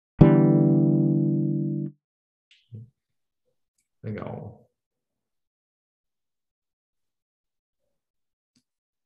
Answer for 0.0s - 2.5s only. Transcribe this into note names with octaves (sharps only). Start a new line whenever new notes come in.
D3 E3 G3 B3